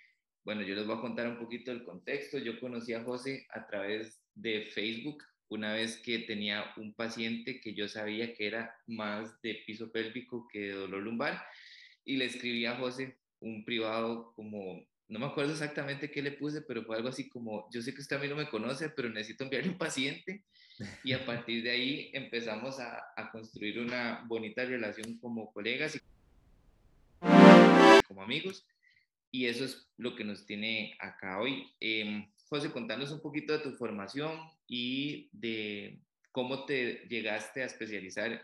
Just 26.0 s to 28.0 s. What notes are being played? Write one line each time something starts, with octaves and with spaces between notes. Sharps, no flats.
F3 G3 A#3 C4 D4
E4 G4 C#5 A5 B5 G6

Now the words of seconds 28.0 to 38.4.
como amigos. Y eso es lo que nos tiene acá hoy. Eh, José, contanos un poquito de tu formación y de cómo te llegaste a especializar